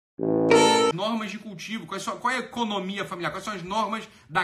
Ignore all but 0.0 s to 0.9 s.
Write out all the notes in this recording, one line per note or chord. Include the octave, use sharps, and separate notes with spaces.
A1
A4 A#4